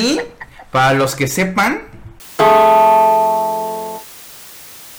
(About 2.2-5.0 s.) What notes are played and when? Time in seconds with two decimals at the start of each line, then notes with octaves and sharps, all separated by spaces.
2.39 F2 A3 G#4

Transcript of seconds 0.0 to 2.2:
y para los que sepan,